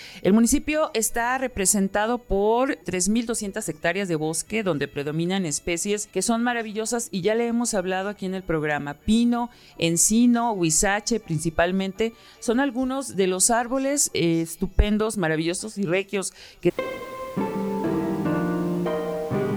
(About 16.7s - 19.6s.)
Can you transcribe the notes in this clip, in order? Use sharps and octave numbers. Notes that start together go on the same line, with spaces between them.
C5
G3 C#4 A4
F#2 D#3 G3 A#3 E4
F3 A#3 D4 D#4
A#4 D#5 E5 G5 B5 C6
B2 D3 G3 G#3 G4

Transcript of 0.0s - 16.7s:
El municipio está representado por 3.200 hectáreas de bosque donde predominan especies que son maravillosas y ya le hemos hablado aquí en el programa. Pino, encino, huizache principalmente son algunos de los árboles eh, estupendos, maravillosos y regios que